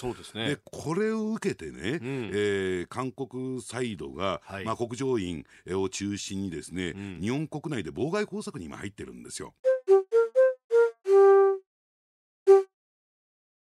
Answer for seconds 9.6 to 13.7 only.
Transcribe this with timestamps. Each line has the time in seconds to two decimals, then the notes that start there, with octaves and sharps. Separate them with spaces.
9.65 C5
9.88 G4
10.12 A#4
10.36 C5
10.71 A#4
11.07 G4
12.47 G4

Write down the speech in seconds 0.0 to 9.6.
そうですね。でこれを受けてね、うん、えー、韓国サイドが、はい、まあ、国上院を中心にですね、うん、日本国内で妨害工作に今入ってるんですよ。